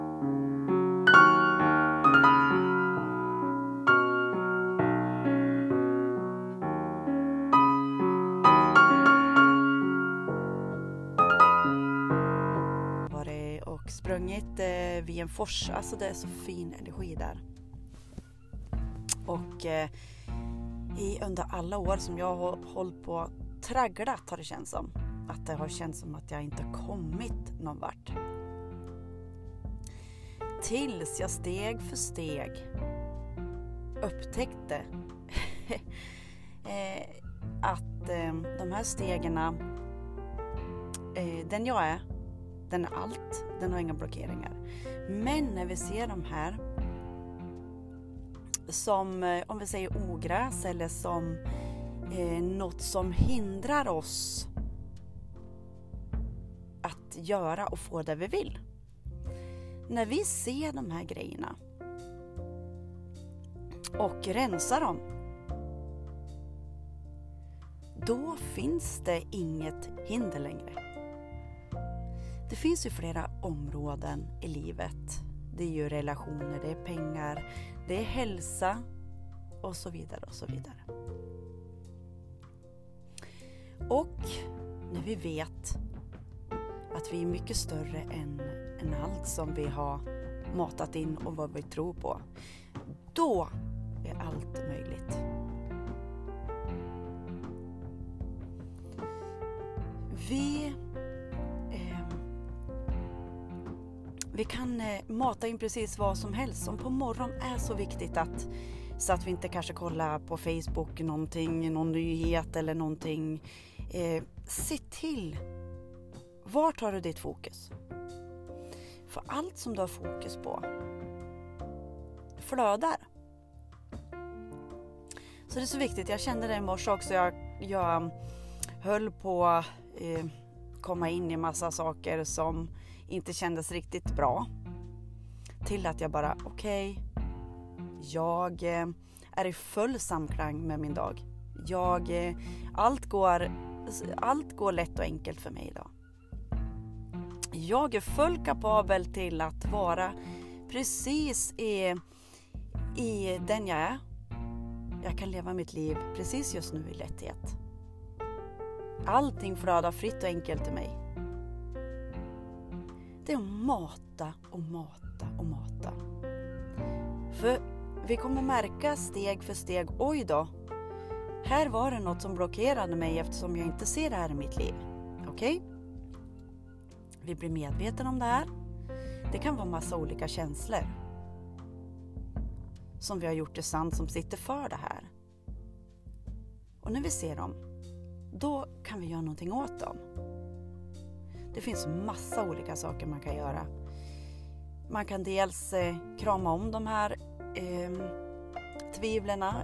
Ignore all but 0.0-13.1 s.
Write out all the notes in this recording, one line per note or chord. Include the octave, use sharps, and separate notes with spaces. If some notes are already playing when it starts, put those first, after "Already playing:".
Already playing: D#2
C#3
F#3
F#6
D#2 C#6 F6
D#2
C#3 D#6
F6
B5 D#6
F#3
B1
C#4
B2 C#6 F6
F#3
B1
C#4
B2
F#3
D#2
C#4
C#3 B5 D#6
F#3
D#2 B5 D#6
C#6 F6
C#4
C#6 F6
C#3 C#6 F6
F#3
F#1
F#1
F2 D#6
F6
B5 D#6
C#3
F#1
F#1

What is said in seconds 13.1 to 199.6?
varit och sprungit eh, vid en fors. Alltså det är så fin energi där. Och eh, i, under alla år som jag har hållit på tragglat har det känts som. Att det har känts som att jag inte har kommit någon vart. Tills jag steg för steg upptäckte eh, att eh, de här stegen, eh, den jag är, den är allt, den har inga blockeringar. Men när vi ser de här som, eh, om vi säger ogräs eller som eh, något som hindrar oss att göra och få det vi vill. När vi ser de här grejerna och rensar dem då finns det inget hinder längre. Det finns ju flera områden i livet. Det är ju relationer, det är pengar, det är hälsa och så vidare och så vidare. Och när vi vet att vi är mycket större än, än allt som vi har matat in och vad vi tror på. Då är allt möjligt. Vi, eh, vi kan eh, mata in precis vad som helst som på morgonen är så viktigt att så att vi inte kanske kollar på Facebook någonting, någon nyhet eller någonting. Eh, se till, vart har du ditt fokus? För allt som du har fokus på flödar. Så det är så viktigt. Jag kände det i morse också. Jag, jag höll på eh, komma in i massa saker som inte kändes riktigt bra. Till att jag bara, okej, okay, jag eh, är i full samklang med min dag. Jag, eh, allt, går, allt går lätt och enkelt för mig idag. Jag är fullt kapabel till att vara precis i, i den jag är. Jag kan leva mitt liv precis just nu i lätthet. Allting flödar fritt och enkelt till mig. Det är att mata och mata och mata. För vi kommer märka steg för steg, oj då, här var det något som blockerade mig eftersom jag inte ser det här i mitt liv. Okej? Okay? Vi blir medvetna om det här. Det kan vara massa olika känslor som vi har gjort det sant som sitter för det här. Och när vi ser dem då kan vi göra någonting åt dem. Det finns massa olika saker man kan göra. Man kan dels eh, krama om de här eh, tvivlerna